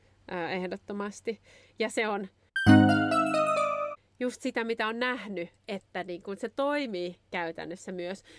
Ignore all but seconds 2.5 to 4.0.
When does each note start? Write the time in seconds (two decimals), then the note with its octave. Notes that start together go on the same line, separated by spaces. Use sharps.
2.56 G6
2.66 G#2 D#3 G#3 C4 D#4 F#5 F#6
2.89 F5 F6
3.11 E5 E6
3.26 E6
3.34 D#5 D#6
3.47 D#6
3.56 D5 D6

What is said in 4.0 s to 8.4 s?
just sitä, mitä on nähnyt, että niin kun se toimii käytännössä myös.